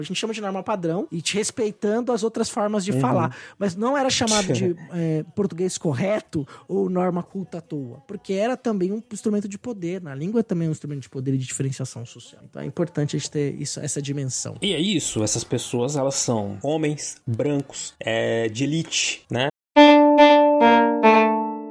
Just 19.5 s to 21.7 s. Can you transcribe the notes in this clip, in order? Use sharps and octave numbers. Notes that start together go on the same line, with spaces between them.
D4
D4
A#3
A3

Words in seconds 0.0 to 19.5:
Hoje a gente chama de norma padrão e te respeitando as outras formas Uhum. de falar. Mas não era chamado de é, português correto ou norma culta à toa. Porque era também um instrumento de poder. Na língua é também um instrumento de poder e de diferenciação social. Então é importante a gente ter isso, essa dimensão. E é isso, essas pessoas, elas são homens brancos, é, de elite, né?